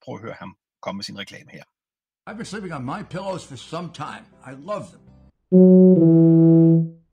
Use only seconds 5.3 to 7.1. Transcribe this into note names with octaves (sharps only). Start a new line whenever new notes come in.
F#3
E3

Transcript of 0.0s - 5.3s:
Prøv at høre ham komme med sin reklame her. I've been sleeping on my pillows for some time. I love them.